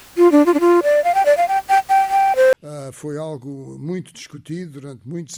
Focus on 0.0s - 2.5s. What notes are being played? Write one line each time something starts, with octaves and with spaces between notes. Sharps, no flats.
F4
D4
F4
D4
F4
D5
F5
G5
D5
F5
G5
G5
G5
G5
C5